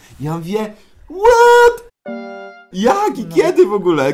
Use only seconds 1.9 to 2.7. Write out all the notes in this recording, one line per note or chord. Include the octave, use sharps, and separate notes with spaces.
G3 A#3 D5 F5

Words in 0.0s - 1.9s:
Ja mówię, what?